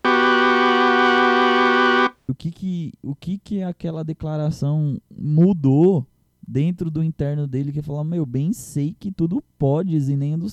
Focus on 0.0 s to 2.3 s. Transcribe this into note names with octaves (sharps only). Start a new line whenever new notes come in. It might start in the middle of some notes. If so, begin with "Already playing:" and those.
B3 F#4 G4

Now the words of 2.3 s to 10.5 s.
O que que, o que, que aquela declaração mudou dentro do interno dele que falou: Meu, bem sei que tudo podes e nenhum dos